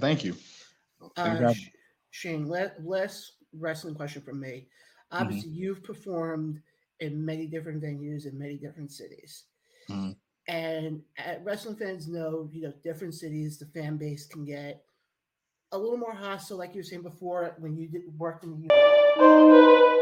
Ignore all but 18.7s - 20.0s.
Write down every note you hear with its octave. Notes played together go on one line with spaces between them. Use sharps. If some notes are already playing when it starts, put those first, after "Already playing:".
Already playing: D5
D#4 C5
B4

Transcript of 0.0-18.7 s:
Thank you. Uh, Shane, last wrestling question from me. Obviously, mm-hmm. you've performed in many different venues in many different cities. Mm-hmm. And wrestling fans know, you know, different cities, the fan base can get a little more hostile, like you were saying before, when you did, worked in the